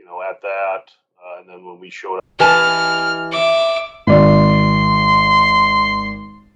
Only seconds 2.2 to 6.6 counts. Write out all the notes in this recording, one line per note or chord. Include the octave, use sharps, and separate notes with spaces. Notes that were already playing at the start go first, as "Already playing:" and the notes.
E3 G4 B4 D#5 G#5 A5 F6
E5 D6
G#1 D5 C6